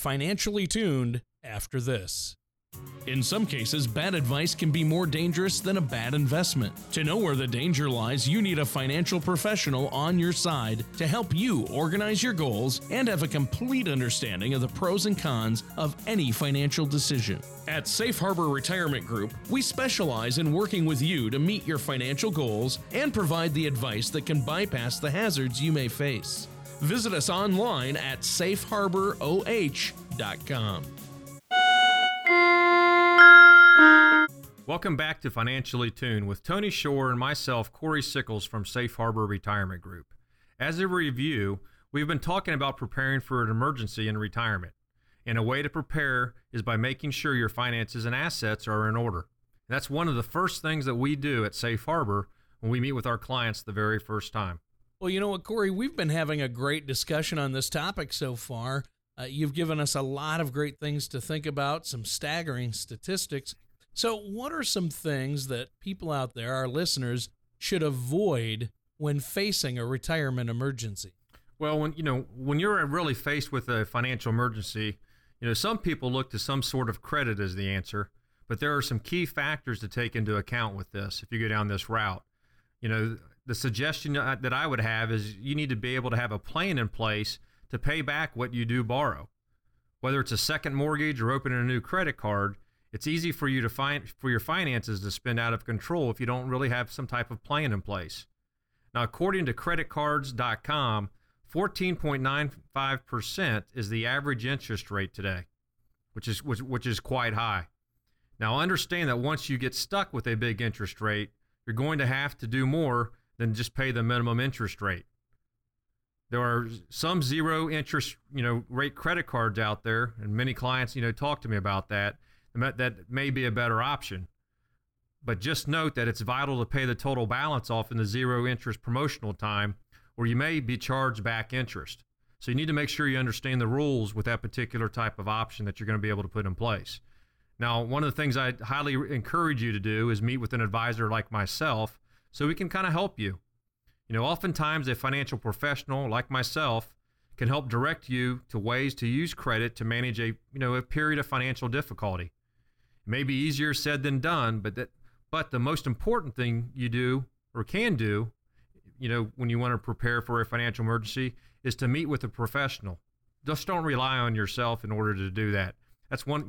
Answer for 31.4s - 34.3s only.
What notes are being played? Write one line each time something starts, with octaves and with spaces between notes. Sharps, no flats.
F#5
F4 C7
F6 G#6
D#4